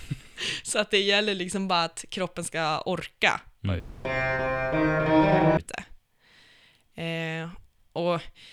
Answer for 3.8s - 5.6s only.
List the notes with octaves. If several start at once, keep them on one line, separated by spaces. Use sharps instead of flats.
C3
C3
D#3
C3
D#3
G3
F#3
E3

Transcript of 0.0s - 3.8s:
så att det gäller liksom bara att kroppen ska orka vara mm.